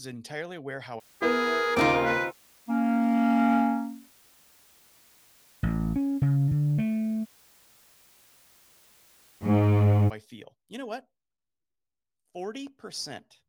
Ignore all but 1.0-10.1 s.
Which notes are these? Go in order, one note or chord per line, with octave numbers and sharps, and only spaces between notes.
B3 E4 G#4 A#4
D#2 C#3 C4 D#4 F4 D6
B4
A#3 C#4
A1
C#4
C#3
D3
A3
G#2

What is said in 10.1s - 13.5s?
I feel. You know what? 40%,